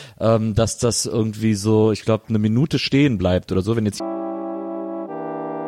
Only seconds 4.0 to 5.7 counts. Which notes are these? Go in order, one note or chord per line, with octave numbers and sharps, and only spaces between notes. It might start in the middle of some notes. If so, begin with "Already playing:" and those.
Already playing: G3 C#4 E4 G4
E3 A#3 D4 G4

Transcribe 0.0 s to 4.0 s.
ähm, dass das irgendwie so, ich glaube, eine Minute stehen bleibt oder so, wenn jetzt